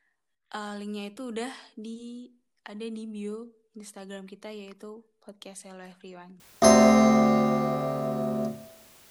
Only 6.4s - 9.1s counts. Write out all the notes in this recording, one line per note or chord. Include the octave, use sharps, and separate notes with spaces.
D2 C3 C6